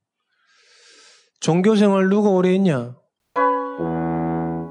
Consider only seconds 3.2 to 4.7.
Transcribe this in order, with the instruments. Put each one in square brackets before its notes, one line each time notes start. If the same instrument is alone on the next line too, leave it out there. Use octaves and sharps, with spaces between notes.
[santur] C#4 B4 G#5
[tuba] E2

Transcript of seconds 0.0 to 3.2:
종교생활 누가 오래 했냐?